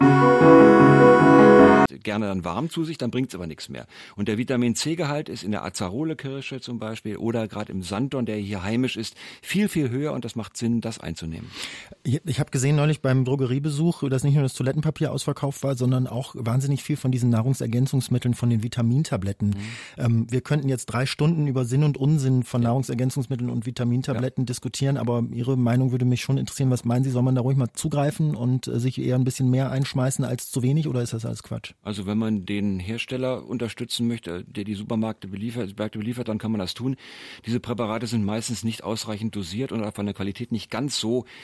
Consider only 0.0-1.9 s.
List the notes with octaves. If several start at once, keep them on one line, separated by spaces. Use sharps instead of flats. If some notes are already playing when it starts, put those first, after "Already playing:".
C#3 F#4
B3
E3
G#3
C#3
B3
E3
G#3
F#2